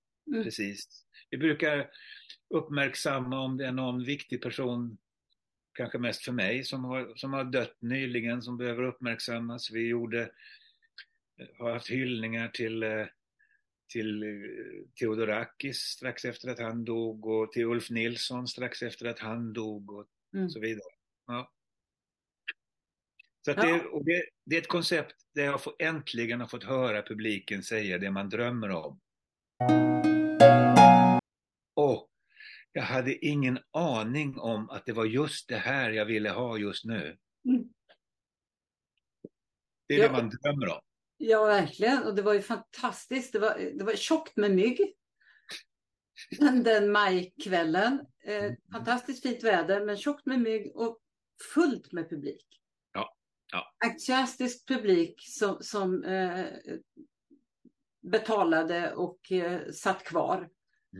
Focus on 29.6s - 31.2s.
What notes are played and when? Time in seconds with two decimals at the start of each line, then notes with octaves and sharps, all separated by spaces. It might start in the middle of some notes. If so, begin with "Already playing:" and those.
Already playing: B2 D#5 F#5
29.69 D#4
30.04 D#4
30.40 B2 C#5 F5
30.76 F#3 F5 G#5